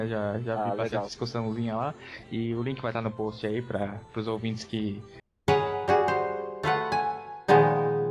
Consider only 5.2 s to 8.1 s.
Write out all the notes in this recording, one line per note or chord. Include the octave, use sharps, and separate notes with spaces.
G#4 A#4 B4 C#5 D#5 F#5
G3 F#4 G#4
C5
A3 F4 B4 F#5
G#5
A#2 D#3 F3 G#3 B3 D#4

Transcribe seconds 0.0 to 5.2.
Já, já ah, vi bastante discussãozinha lá. E o link vai estar no post aí para os ouvintes que